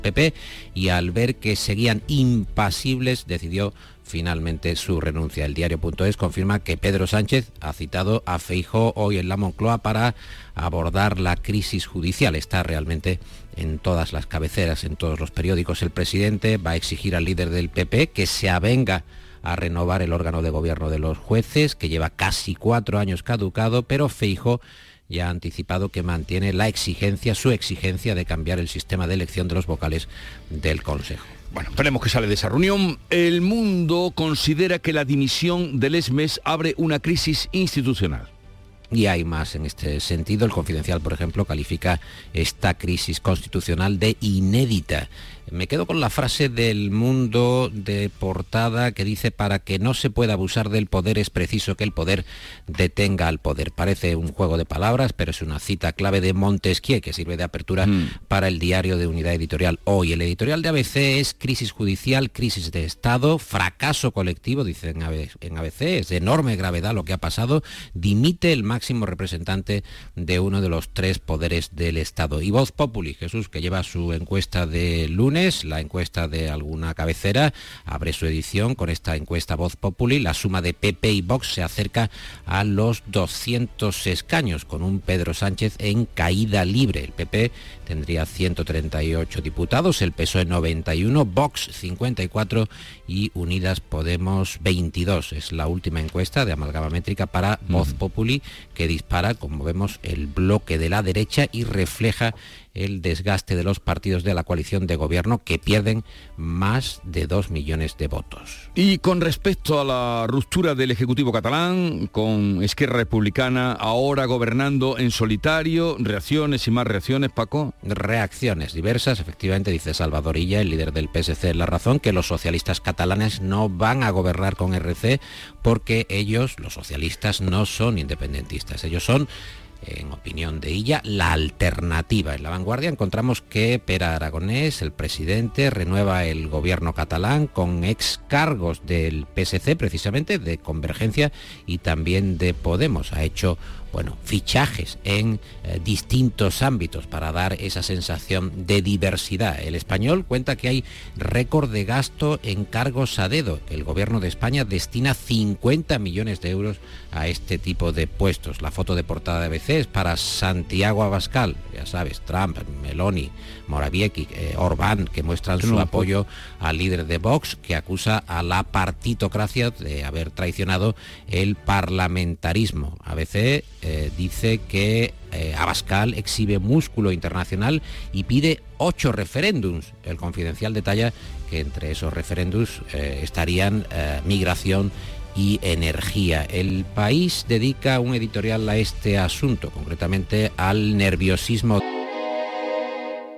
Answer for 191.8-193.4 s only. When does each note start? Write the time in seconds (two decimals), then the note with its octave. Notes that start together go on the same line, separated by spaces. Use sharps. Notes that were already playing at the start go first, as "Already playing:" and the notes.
Already playing: C4 D#4 F#4 A4
192.06 B3 D#4 G#4 C5